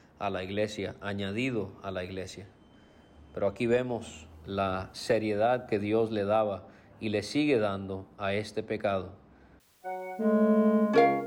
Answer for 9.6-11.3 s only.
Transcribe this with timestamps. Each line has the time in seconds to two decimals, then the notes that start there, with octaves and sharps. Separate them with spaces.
9.84 F#3 F#5
10.20 C#3 G#3 A3
10.93 C#2 C#4 A#4 F5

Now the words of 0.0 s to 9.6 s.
a la iglesia, añadido a la iglesia. Pero aquí vemos la seriedad que Dios le daba y le sigue dando a este pecado.